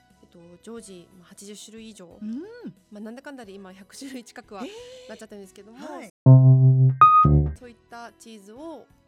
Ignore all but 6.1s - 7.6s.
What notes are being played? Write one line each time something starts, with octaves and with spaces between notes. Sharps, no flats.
C3
D#6
D2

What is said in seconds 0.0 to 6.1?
えっと常時まあ80種類以上、うん。まあなんだかんだで今100種類近くは なっちゃったんですけども、はい。